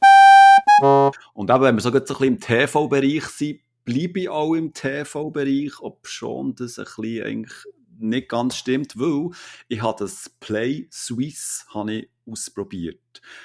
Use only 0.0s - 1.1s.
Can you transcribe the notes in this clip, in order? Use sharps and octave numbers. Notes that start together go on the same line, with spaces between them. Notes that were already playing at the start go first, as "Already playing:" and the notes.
G5
G#5
C#3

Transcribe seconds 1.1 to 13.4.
Und eben, wenn wir so, so ein bisschen im TV-Bereich sind, bleibe ich auch im TV-Bereich, ob schon das ein bisschen eigentlich nicht ganz stimmt, weil ich habe das Play Swiss habe ich ausprobiert.